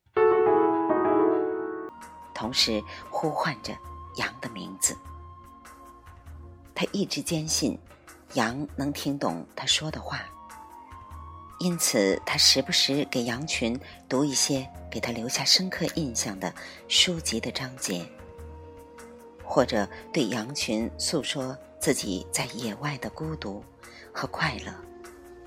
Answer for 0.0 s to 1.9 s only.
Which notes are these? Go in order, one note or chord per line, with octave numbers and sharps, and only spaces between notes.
F#4 A4
F#4 A4
E4 G#4
D#4 F#4
E4 G#4
F#4 A4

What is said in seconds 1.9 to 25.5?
同时呼唤着羊的名字，他一直坚信羊能听懂他说的话，因此他时不时给羊群读一些给他留下深刻印象的书籍的章节，或者对羊群诉说自己在野外的孤独和快乐，